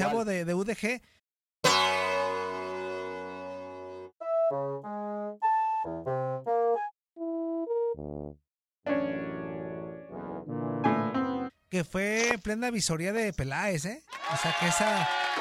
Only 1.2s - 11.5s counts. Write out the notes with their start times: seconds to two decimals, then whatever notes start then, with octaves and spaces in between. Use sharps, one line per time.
1.64 F#2 B3
4.21 E5
4.51 C#3
4.84 G#3
5.43 A5
5.85 E2
6.06 C3
6.47 A#3
6.76 G#5
7.18 E4
7.67 A#4
7.95 D2
8.86 A1 F#2 C#4 D4
10.09 F#1 B1 E2
10.46 A#2 D3 E3
10.84 A2 G#5
11.14 F#1 F#2 B3 C4